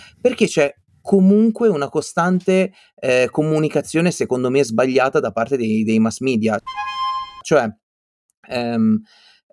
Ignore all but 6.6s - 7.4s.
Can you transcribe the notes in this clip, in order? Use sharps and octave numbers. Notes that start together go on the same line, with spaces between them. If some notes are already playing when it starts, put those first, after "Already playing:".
C6
G#5
C6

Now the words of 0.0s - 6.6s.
perché c'è comunque una costante eh, comunicazione, secondo me, sbagliata da parte dei, dei mass media.